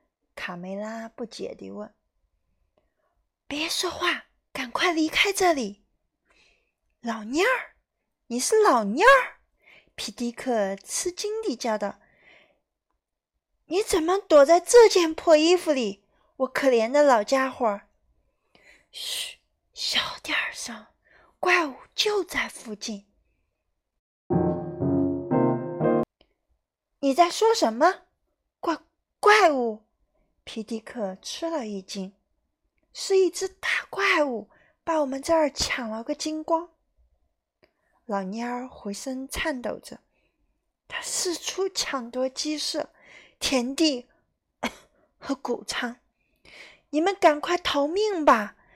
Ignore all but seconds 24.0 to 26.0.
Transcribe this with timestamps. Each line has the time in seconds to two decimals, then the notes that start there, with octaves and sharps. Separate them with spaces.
24.30 F2 D#3 F#3
24.80 F#2 C#3 F3
25.31 C3 D#3 A#3 F4 C5
25.80 D#3 A#3 F4 C5 D#5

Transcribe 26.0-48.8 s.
你在说什么？怪怪物！皮迪克吃了一惊，是一只大怪物。把我们这儿抢了个精光，老蔫儿回身颤抖着：“他四处抢夺鸡舍、田地和谷仓。你们赶快逃命吧，